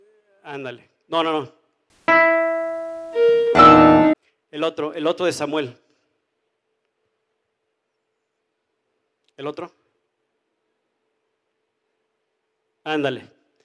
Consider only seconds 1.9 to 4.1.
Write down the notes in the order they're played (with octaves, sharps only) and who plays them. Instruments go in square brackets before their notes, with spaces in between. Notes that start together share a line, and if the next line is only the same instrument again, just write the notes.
[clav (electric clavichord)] E4
[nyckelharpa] A#4
[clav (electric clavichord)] E2 A#2 [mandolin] D4 A5 E6 [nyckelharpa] D#4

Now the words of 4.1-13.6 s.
El otro, el otro de Samuel. ¿El otro? Ándale.